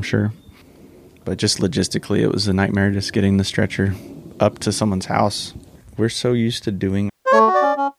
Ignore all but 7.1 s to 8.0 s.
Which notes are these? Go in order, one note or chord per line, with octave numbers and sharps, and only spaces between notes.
C5
A3 C#5
F#4
D5
C#4
C#4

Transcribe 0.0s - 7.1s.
sure. But just logistically, it was a nightmare just getting the stretcher up to someone's house. We're so used to doing